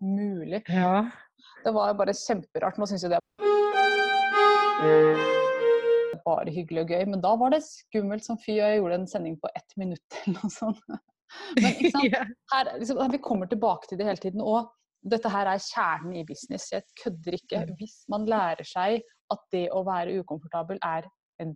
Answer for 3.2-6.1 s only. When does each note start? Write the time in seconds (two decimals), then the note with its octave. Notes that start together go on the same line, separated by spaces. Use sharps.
3.42 G#4
3.75 G5
4.33 G#4
4.78 D#3
5.17 C5
5.59 A#4